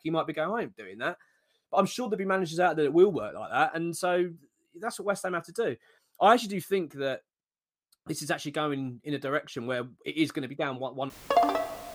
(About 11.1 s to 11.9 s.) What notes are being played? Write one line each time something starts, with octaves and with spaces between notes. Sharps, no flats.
C#5
F5
D4
G4
E5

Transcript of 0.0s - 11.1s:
He might be going, I ain't doing that. But I'm sure there'll be managers out there that will work like that. And so that's what West Ham have to do. I actually do think that this is actually going in a direction where it is going to be down one,